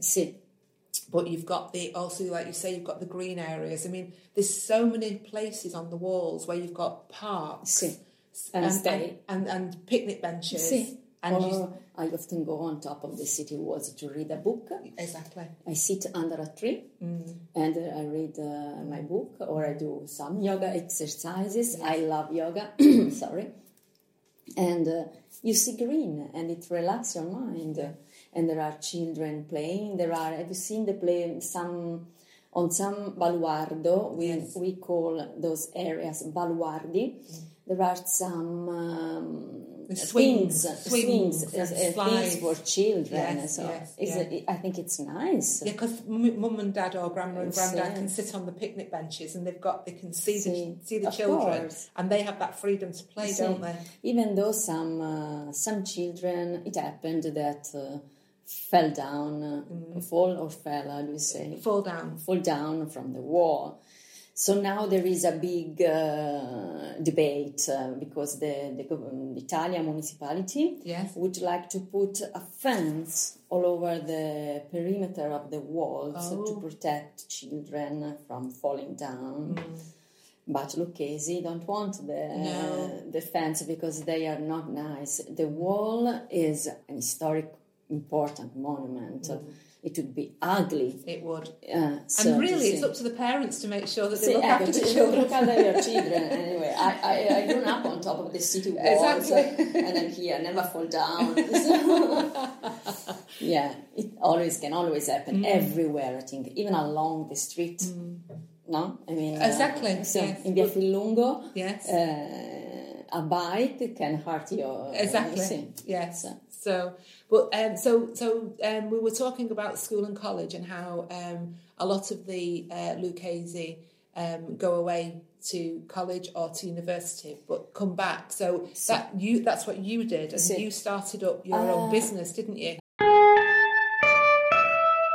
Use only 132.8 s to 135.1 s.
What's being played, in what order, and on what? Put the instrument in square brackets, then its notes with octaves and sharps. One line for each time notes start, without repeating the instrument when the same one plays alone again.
[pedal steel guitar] G#4
A5
D5
E5